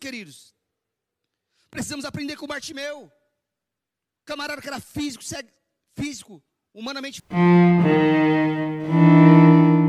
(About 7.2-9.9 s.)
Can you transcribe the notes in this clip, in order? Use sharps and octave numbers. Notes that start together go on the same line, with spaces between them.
F3
D#3
D#3 E3 D4